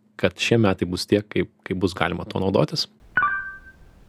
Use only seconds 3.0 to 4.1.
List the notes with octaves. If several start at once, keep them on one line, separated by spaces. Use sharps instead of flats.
F#6
D6
G6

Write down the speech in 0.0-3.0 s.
kad šie metai bus tie, kaip, kaip bus galima tuo naudotis.